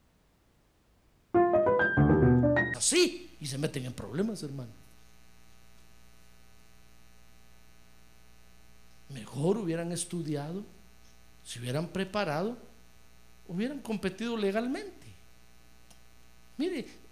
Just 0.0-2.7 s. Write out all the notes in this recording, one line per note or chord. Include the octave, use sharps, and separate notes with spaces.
F4
D#5
B4
G6
D2
D#2
B2
D4
A#6